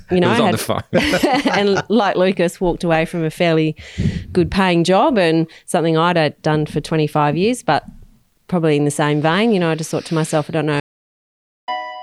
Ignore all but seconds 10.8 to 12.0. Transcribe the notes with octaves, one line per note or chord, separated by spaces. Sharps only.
D#5 F#5 B5